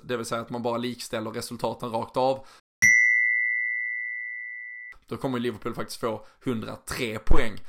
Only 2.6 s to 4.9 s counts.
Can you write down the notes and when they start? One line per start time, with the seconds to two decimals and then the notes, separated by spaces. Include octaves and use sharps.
2.82 B6 C7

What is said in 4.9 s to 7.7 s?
Då kommer Liverpool faktiskt få 103 poäng.